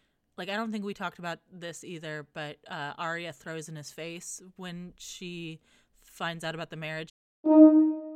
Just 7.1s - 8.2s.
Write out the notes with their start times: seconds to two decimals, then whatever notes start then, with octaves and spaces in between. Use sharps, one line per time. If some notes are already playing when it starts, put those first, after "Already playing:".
7.46 D#4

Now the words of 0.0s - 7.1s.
like I don't think we talked about this either, but uh Aria throws in his face when she finds out about the marriage.